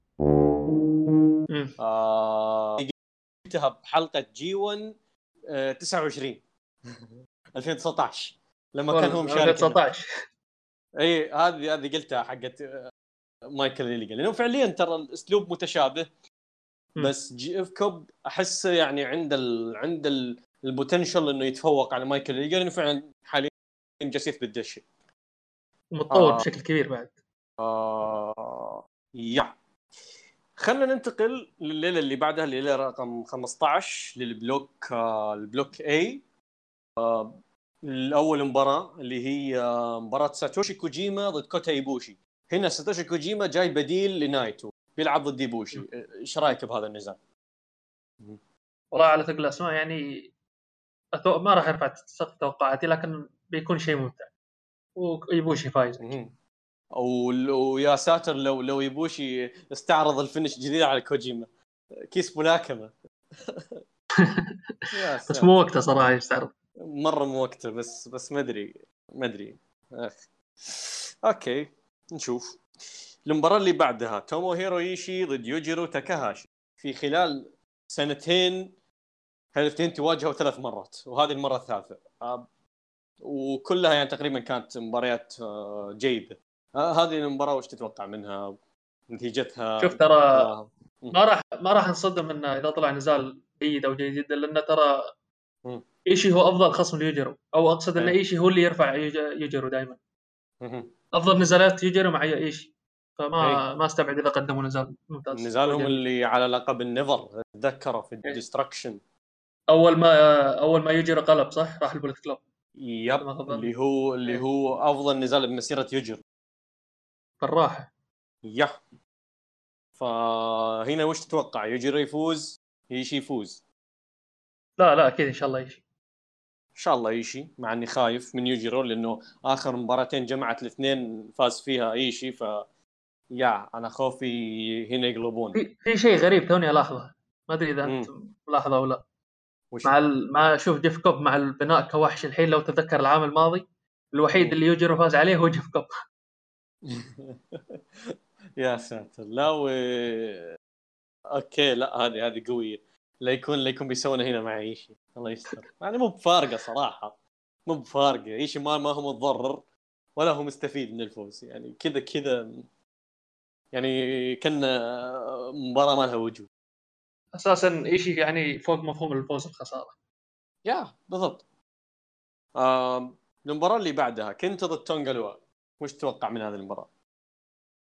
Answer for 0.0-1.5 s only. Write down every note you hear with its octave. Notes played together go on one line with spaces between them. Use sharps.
D2
D#3
D#3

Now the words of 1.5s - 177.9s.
مم. آه قلتها بحلقة G 1 آه 29 2019 لما كان هو مشارك 2019 اي هذه هذه قلتها حقت آه، مايكل إلجن لأنه فعليا ترى الأسلوب متشابه. بس جيف كوب أحسه يعني عند ال... عند ال... ال potential إنه يتفوق على مايكل إلجن لأنه فعلا حاليا جالس يثبت الشيء ومتطور آه. بشكل كبير بعد آه... yeah خلينا ننتقل لليلة اللي بعدها الليلة رقم 15 لل block آه ال block A آه الأول مباراة اللي هي آه، مباراة ساتوشي كوجيما ضد كوتا إيبوشي هنا ساتوشي كوجيما جاي بديل لنايتو بيلعب ضد إيبوشي إيش رأيك بهذا النزال؟ والله على ثقل الأسماء يعني. ما راح ارفع سقف توقعاتي لكن بيكون شيء ممتع. وإيبوشي فايز. ويا ساتر لو لو إيبوشي استعرض ال finish جديد على كوجيما. كيس ملاكمة. بس. مو وقته صراحة يستعرض. مرة مو وقته بس بس ما ادري ما أدري. أخ. okay نشوف. المباراة اللي بعدها توموهيرو إيشي ضد يوجيرو تاكاهاشي. في خلال سنتين هالاثنين تواجهوا ثلاث مرات وهذه المرة الثالثة آه، وكلها يعني تقريبا كانت مباريات آه، جيدة آه، هذه المباراة وش تتوقع منها نتيجتها شوف ترى آه، ما راح ما راح نصدم انه إذا طلع نزال جيد أو جيد جدا لأن ترى. إيشي هو أفضل خصم ليوجيرو أو أقصد إن إيه. إيشي هو اللي يرفع يوج- يوجيرو دائما. أفضل نزالات يوجيرو مع إيشي فما إيه. ما أستبعد إذا قدموا نزال ممتاز نزالهم. اللي على لقب النيفر تذكره في. الديستركشن أول ما أول ما يوجيرو قلب صح؟ راح البوليت كلوب. يب. اللي هو اللي إيه. هو أفضل نزال بمسيرة يجر بالراحه يا فهنا وش تتوقع؟ يجر يفوز ايشي يفوز. لا لا أكيد إن شاء الله ايشي إن شاء الله ايشي مع إني خايف من يوجيرو لأنه آخر مباراتين جمعت الاثنين فاز فيها ايشي ف yeah أنا خوفي هنا يقلبون. في في شيء غريب توني ألاحظه. ما أدري إذا. انت ملاحظة أو لا. وش مع ال... مع شوف جيف كوب مع البناء كوحش الحين لو تذكر العام الماضي الوحيد. اللي يوجيرو فاز عليه هو جيف كوب. يا ساتر. لا و okay لا هذه هذه قوية. لا يكون لا يكون بيسوونها هنا مع ايشي الله يستر. يعني مو بفارقة صراحة. مو بفارقة. ايشي ما ما هو متضرر ولا هو مستفيد من الفوز. يعني كذا كذا يعني كأن مباراة ما لها وجود. أساسا إيشي يعني فوق مفهوم الفوز والخساره يا بالضبط. المباراة اللي بعدها كنت ضد تونغالوا. وش تتوقع من هذه المباراة؟